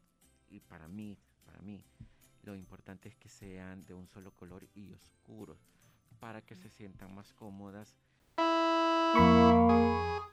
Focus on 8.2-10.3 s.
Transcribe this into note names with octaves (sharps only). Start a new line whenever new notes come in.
E4
F2 A#3 B5 C#6
G#4